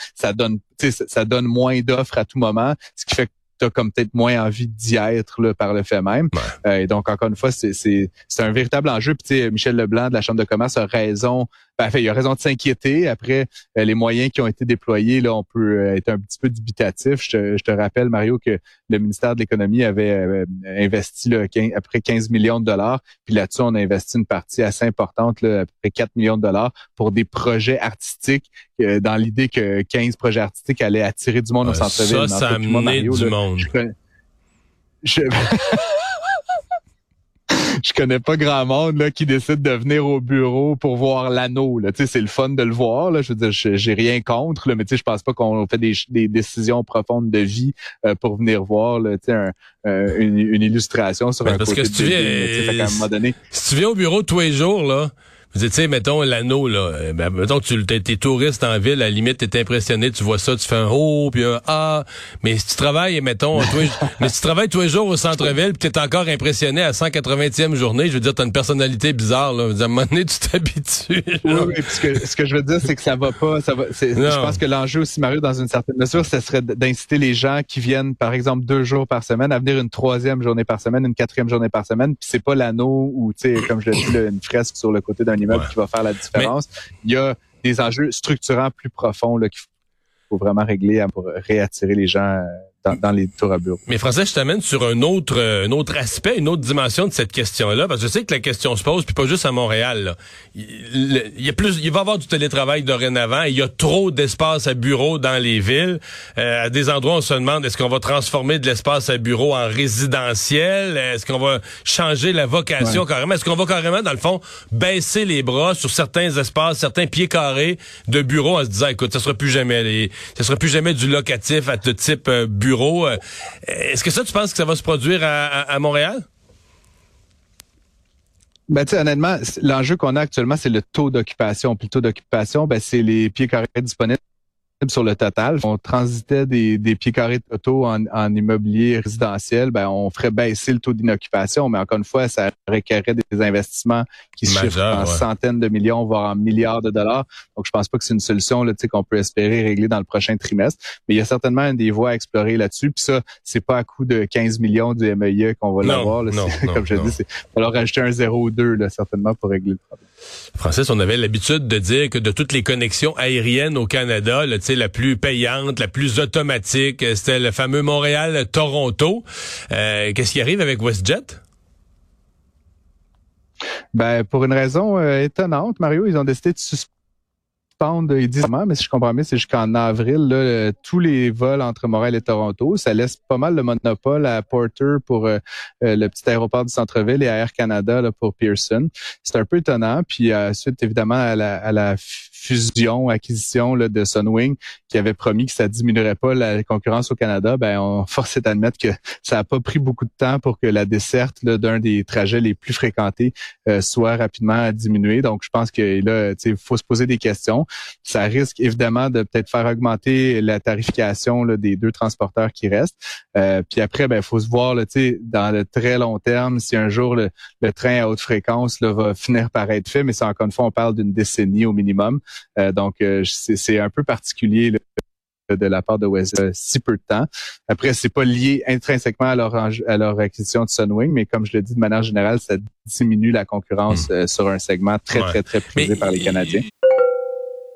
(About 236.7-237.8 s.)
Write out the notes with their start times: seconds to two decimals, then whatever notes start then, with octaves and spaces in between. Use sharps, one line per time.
236.83 C5
236.91 G5
236.98 B4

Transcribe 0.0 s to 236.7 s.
Ça donne, ça donne moins d'offres à tout moment, ce qui fait que tu as comme peut-être moins envie d'y être là, par le fait même. Euh, et donc, encore une fois, c'est un véritable enjeu. Puis, Michel Leblanc de la Chambre de commerce a raison ben, il y a raison de s'inquiéter. Après, euh, les moyens qui ont été déployés, là, on peut euh, être un petit peu dubitatif. Je te, rappelle, Mario, que le ministère de l'Économie avait euh, investi là, à peu près 15 millions de dollars. Puis là-dessus, on a investi une partie assez importante, là, à peu près 4 millions de dollars pour des projets artistiques, dans l'idée que 15 projets artistiques allaient attirer du monde au centre-ville. Ça, ça a du monde. je... je connais pas grand monde là qui décide de venir au bureau pour voir l'anneau. Tu sais, c'est le fun de le voir. Là. Je veux dire, j'ai rien contre, là, mais tu sais, je pense pas qu'on fait des, des, décisions profondes de vie euh, pour venir voir là, tu sais, euh, une, une, illustration sur ben, un parce côté que si tu viens, Si tu viens au bureau tous les jours, là, tu sais, mettons l'anneau, là. Euh, ben, mettons que tu es, touriste en ville, à la limite, t'es impressionné, tu vois ça, tu fais un oh, puis un ah. Mais si tu travailles, mettons, toi, mais si tu travailles tous les jours au centre-ville, puis t'es encore impressionné à 180e journée, je veux dire, t'as une personnalité bizarre, là. à un moment donné, tu t'habitues. Oui, ce que, ce que je veux dire, c'est que ça va pas. Ça va, je pense que l'enjeu aussi, Mario, dans une certaine mesure, ce serait d'inciter les gens qui viennent, par exemple, deux jours par semaine, à venir une troisième journée par semaine, une quatrième journée par semaine. Puis c'est pas l'anneau ou, tu sais, comme je l'ai dit, une fresque sur le côté d'un immeuble qui va faire la différence. Il y a des enjeux structurants plus profonds qu'il faut vraiment régler pour réattirer les gens euh, dans, les tours à bureau. Mais Français, je t'amène sur un autre, euh, un autre aspect, une autre dimension de cette question-là, parce que je sais que la question se pose, puis pas juste à Montréal. Il, y a plus, il va y avoir du télétravail dorénavant. Il y a trop d'espace à bureau dans les villes. Euh, à des endroits, on se demande est-ce qu'on va transformer de l'espace à bureau en résidentiel? Est-ce qu'on va changer la vocation carrément? Est-ce qu'on va carrément, dans le fond, baisser les bras sur certains espaces, certains pieds carrés de bureaux en se disant, écoute, ça sera plus jamais, les, ça sera plus jamais du locatif à ce type euh, bureau euh, est-ce que ça, tu penses que ça va se produire à, Montréal? Ben, honnêtement, l'enjeu qu'on a actuellement, c'est le taux d'occupation. Puis le taux d'occupation, ben, c'est les pieds carrés disponibles sur le total. On transitait des, des pieds carrés auto en, en immobilier résidentiel, ben on ferait baisser le taux d'inoccupation, mais encore une fois, ça requerrait des investissements qui se chiffrent en centaines de millions, voire en milliards de dollars. Donc, je pense pas que c'est une solution là, qu'on peut espérer régler dans le prochain trimestre. Mais il y a certainement des voies à explorer là-dessus. Puis ça, c'est pas à coût de 15 millions du MEIE qu'on va l'avoir. Comme je dis, il va falloir rajouter un 0 ou 2 là, certainement pour régler le problème. Francis, on avait l'habitude de dire que de toutes les connexions aériennes au Canada, la plus payante, la plus automatique, c'était le fameux Montréal-Toronto. Euh, Qu'est-ce qui arrive avec WestJet? Ben, pour une raison euh, étonnante, Mario, ils ont décidé de suspendre mais si je comprends bien, c'est jusqu'en avril, là, tous les vols entre Montréal et Toronto. Ça laisse pas mal le monopole à Porter pour euh, euh, le petit aéroport du centre-ville et à Air Canada là, pour Pearson. C'est un peu étonnant. Puis suite, évidemment, à la, à la fusion, acquisition là, de Sunwing, qui avait promis que ça diminuerait pas la concurrence au Canada, ben on force d'admettre que ça a pas pris beaucoup de temps pour que la desserte d'un des trajets les plus fréquentés euh, soit rapidement diminuée. Donc, je pense que là, il faut se poser des questions. Ça risque évidemment de peut-être faire augmenter la tarification là, des deux transporteurs qui restent. Euh, puis après, ben faut se voir là, dans le très long terme si un jour le, train à haute fréquence là, va finir par être fait. Mais c'est encore une fois, on parle d'une décennie au minimum. Euh, donc, euh, c'est un peu particulier de la part de West euh, si peu de temps. Après, c'est pas lié intrinsèquement à leur, à leur acquisition de Sunwing, mais comme je le dis de manière générale, ça diminue la concurrence hmm. euh, sur un segment très, très, très prisé par les Canadiens.